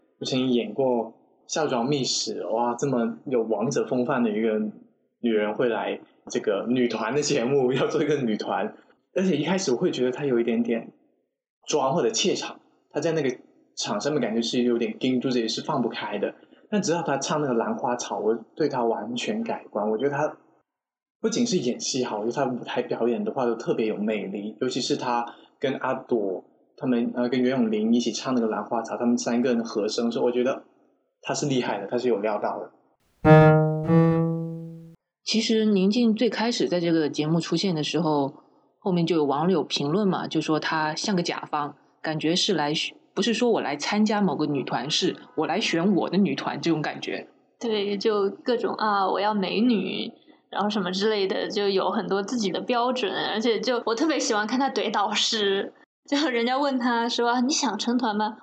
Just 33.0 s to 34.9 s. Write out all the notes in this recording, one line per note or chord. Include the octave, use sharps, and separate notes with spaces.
D#3
E3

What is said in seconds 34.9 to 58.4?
其实宁静最开始在这个节目出现的时候，后面就有网友评论嘛，就说他像个甲方，感觉是来。不是说我来参加某个女团，是我来选我的女团这种感觉。对，就各种啊，我要美女，然后什么之类的，就有很多自己的标准。而且就我特别喜欢看他怼导师，就人家问他说你想成团吗？